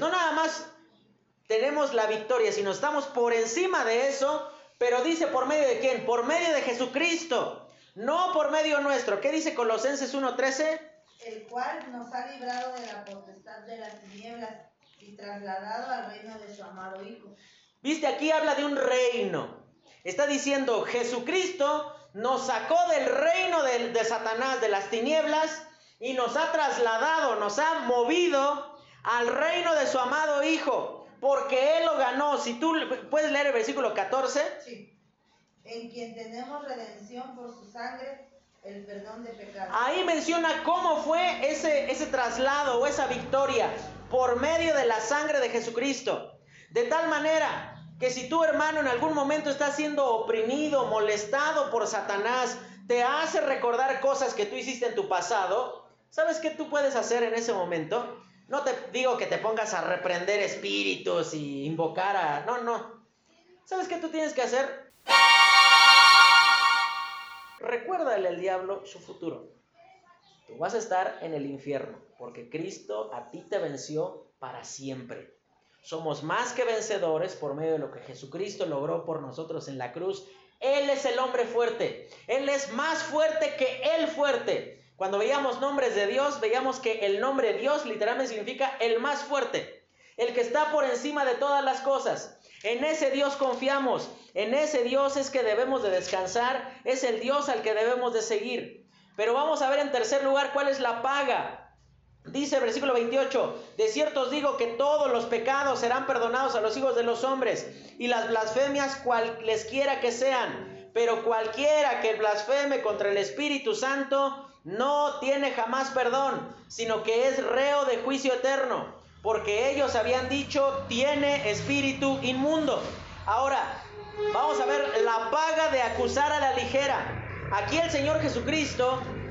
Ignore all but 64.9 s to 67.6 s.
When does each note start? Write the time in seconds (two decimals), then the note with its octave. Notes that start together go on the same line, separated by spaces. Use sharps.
65.09 G5 A#5 C#6 D6 F6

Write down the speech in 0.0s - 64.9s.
No nada más tenemos la victoria, sino estamos por encima de eso Pero dice por medio de quién? Por medio de Jesucristo, no por medio nuestro. ¿Qué dice Colosenses 1.13? El cual nos ha librado de la potestad de las tinieblas y trasladado al reino de su amado Hijo. Viste, aquí habla de un reino. Está diciendo, Jesucristo nos sacó del reino de, de Satanás, de las tinieblas, y nos ha trasladado, nos ha movido al reino de su amado Hijo, porque Él lo ganó. Si tú puedes leer el versículo 14. Sí. En quien tenemos redención por su sangre, Ahí menciona cómo fue ese, ese traslado o esa victoria por medio de la sangre de Jesucristo. De tal manera que si tu hermano en algún momento está siendo oprimido, molestado por Satanás, te hace recordar cosas que tú hiciste en tu pasado, ¿sabes qué tú puedes hacer en ese momento? No te digo que te pongas a reprender espíritus y invocar a... No, no. ¿Sabes qué tú tienes que hacer?